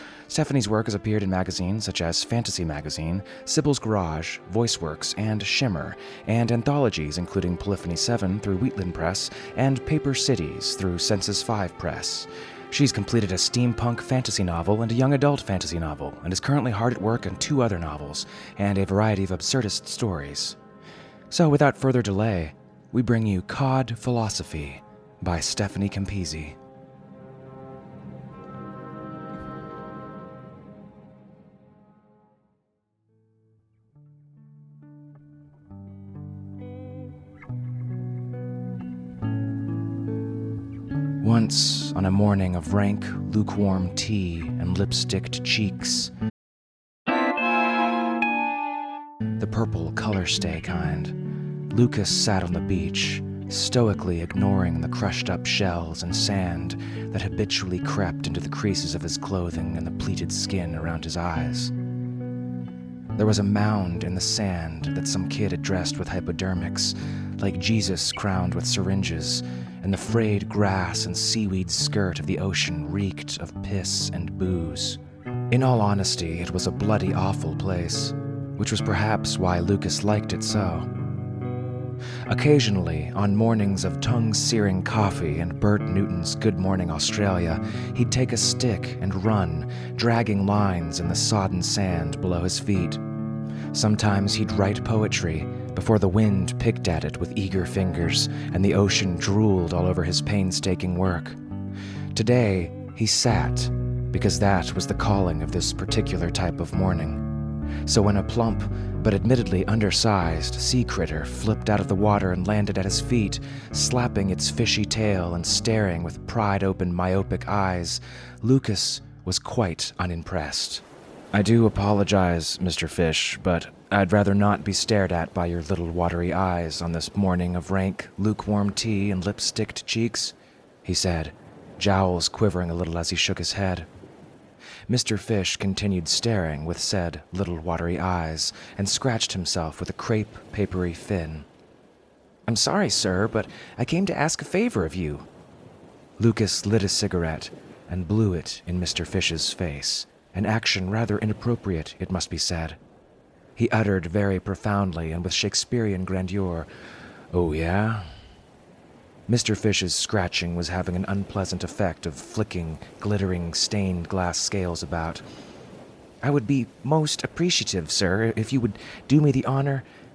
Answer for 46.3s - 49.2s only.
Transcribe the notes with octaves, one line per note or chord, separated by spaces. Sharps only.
B3 C4 D4 E4 F4 B6
A#3 E4 F4 C5 G#5
D4 G#5